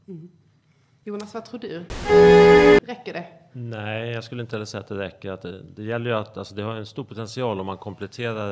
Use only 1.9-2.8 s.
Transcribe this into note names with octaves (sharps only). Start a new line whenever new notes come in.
F3 B3 D4 G#4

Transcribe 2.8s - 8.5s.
Räcker det? Nej, jag skulle inte heller säga att det räcker. Att det, det gäller ju att alltså det har en stor potential om man kompletterar